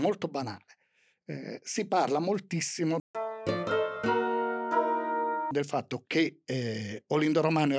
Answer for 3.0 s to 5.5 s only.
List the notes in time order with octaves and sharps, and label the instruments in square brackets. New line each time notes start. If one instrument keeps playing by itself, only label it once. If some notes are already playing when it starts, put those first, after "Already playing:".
[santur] A3
[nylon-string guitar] F3 D5
[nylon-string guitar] A4 C5 [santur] D#5 F5 E6
[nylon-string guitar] A#3 F#4 [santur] A#4 F#5
[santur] D#4 E4 A#4